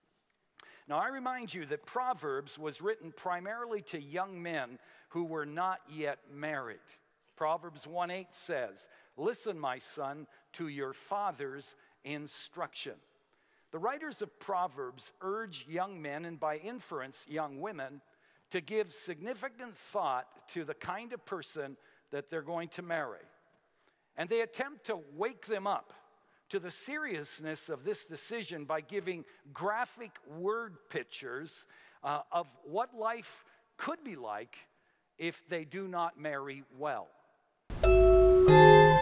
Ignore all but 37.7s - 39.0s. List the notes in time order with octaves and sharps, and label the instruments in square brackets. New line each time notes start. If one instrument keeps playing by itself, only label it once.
[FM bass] G#1 [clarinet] F#4 [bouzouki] E5
[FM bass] D#3 [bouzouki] G#4 [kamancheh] C5 A5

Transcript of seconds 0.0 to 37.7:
Now, I remind you that Proverbs was written primarily to young men who were not yet married. Proverbs 1 8 says, Listen, my son, to your father's instruction. The writers of Proverbs urge young men, and by inference, young women, to give significant thought to the kind of person that they're going to marry. And they attempt to wake them up to the seriousness of this decision by giving graphic word pictures uh, of what life could be like if they do not marry well.